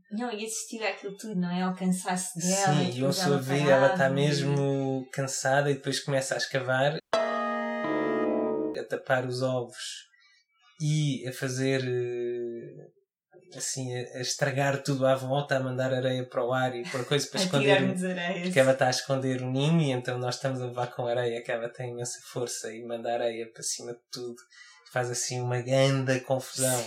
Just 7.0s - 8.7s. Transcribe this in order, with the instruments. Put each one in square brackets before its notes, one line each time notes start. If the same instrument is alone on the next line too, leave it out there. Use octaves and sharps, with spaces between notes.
[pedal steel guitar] A#3 [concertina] G#4 D#5 [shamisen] E5
[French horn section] D2 D#4 [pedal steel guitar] A#3 E4